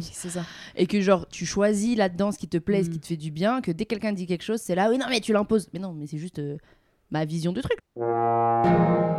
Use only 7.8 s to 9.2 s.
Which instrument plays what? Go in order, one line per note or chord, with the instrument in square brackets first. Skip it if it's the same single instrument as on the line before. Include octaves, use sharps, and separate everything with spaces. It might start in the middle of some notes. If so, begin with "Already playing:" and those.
[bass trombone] A#2
[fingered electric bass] E3 F3 [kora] G#3 C4 D#4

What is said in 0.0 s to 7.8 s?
Oui, c'est ça. Et que genre, tu choisis là-dedans ce qui te plaît, ce Mm. qui te fait du bien, que dès que quelqu'un dit quelque chose, c'est là, oui, non, mais tu l'imposes. Mais non, mais c'est juste euh, ma vision de truc.